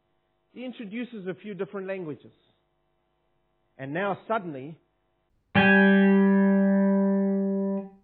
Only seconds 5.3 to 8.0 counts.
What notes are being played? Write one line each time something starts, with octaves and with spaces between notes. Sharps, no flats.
G3 G4 G#5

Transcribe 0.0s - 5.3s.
he introduces a few different languages. And now suddenly